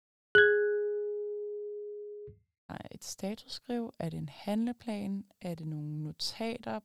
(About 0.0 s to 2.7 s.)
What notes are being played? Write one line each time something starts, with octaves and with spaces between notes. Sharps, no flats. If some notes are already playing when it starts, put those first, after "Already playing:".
G#4 F#6 G#6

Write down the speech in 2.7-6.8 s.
er et statusskriv, er det en handleplan, er det nogle notater